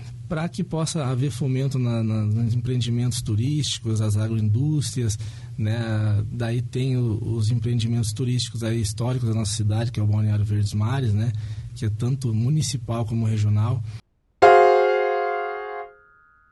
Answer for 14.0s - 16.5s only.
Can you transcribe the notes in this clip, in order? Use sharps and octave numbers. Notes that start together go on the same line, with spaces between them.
F#4 G#4 C5 F5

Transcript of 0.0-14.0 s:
para que possa haver fomento na, na, nos empreendimentos turísticos, as agroindústrias, né? Daí tem o, os empreendimentos turísticos aí históricos da nossa cidade, que é o Balneário Verdes Mares, né? Que é tanto municipal como regional.